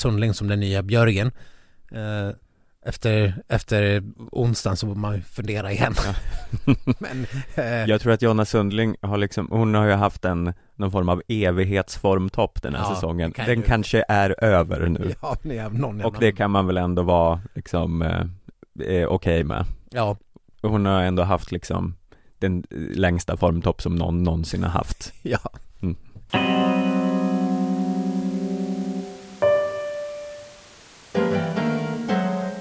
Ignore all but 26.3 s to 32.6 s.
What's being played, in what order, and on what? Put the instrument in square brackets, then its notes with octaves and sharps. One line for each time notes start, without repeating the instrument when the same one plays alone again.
[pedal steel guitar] F#3 G3 C4 D#5 F#5
[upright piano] D5
[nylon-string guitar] F3 G#3 A#3 C#4 G4 B4
E3 G3 C#5 D5 G5
D3 D#3 A3 A#3 D4
F#3 G#3 A4 C5 E5 F#5